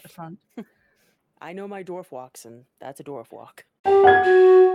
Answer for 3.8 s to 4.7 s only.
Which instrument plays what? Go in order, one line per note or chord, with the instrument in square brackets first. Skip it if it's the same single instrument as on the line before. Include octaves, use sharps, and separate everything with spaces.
[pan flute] G4 [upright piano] G5
[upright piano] F#5 G#6
[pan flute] F#4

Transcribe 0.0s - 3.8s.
at the front. I know my dwarf walks, and that's a dwarf walk.